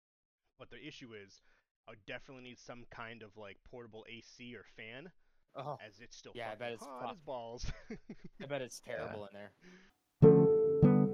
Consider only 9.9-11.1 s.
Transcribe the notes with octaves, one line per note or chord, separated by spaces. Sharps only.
D3 F3 A3 C#4 A4
D3 G3 B3